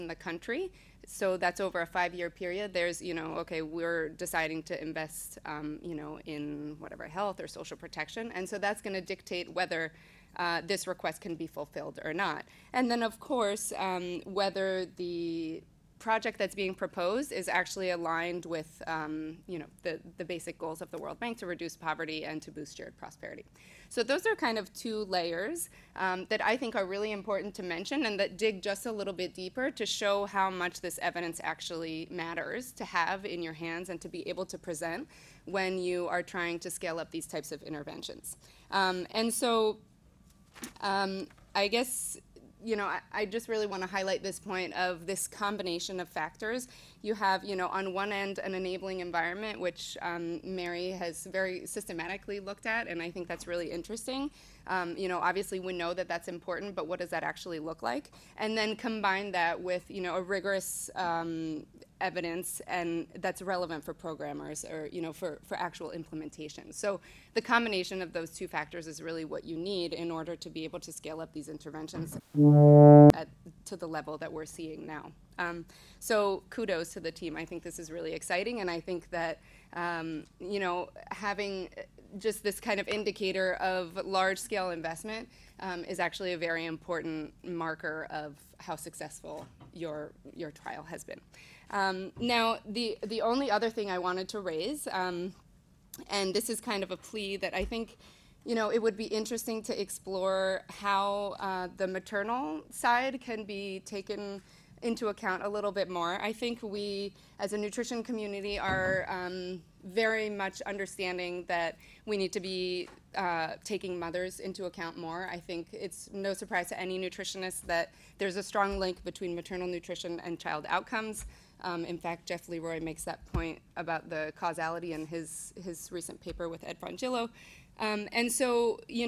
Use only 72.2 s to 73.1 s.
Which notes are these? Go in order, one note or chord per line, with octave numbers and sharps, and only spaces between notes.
D3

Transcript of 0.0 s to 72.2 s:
in the country. So that's over a five-year period. There's, you know, okay, we're deciding to invest, um, you know, in whatever health or social protection, and so that's going to dictate whether uh, this request can be fulfilled or not. And then, of course, um, whether the project that's being proposed is actually aligned with um, you know the, the basic goals of the World Bank to reduce poverty and to boost shared prosperity. So those are kind of two layers um, that I think are really important to mention and that dig just a little bit deeper to show how much this evidence actually matters to have in your hands and to be able to present when you are trying to scale up these types of interventions. Um, and so um, I guess you know, I, I just really want to highlight this point of this combination of factors. You have, you know, on one end, an enabling environment, which um, Mary has very systematically looked at, and I think that's really interesting. Um, you know, obviously we know that that's important, but what does that actually look like? And then combine that with, you know, a rigorous um, evidence and that's relevant for programmers or you know for, for actual implementation. So the combination of those two factors is really what you need in order to be able to scale up these interventions